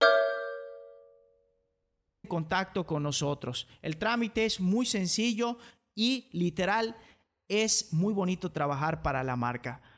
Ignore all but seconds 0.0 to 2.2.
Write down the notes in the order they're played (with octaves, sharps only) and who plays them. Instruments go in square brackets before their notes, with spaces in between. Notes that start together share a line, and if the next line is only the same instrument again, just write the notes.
[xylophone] A#4 C#5 E5 D6 F6 G6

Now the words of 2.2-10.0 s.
contacto con nosotros. El trámite es muy sencillo y literal es muy bonito trabajar para la marca.